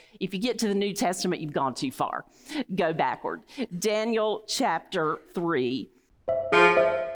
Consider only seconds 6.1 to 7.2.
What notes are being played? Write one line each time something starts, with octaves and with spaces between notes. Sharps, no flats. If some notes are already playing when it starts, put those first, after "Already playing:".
C5 E5
F3 G#4
C5 E5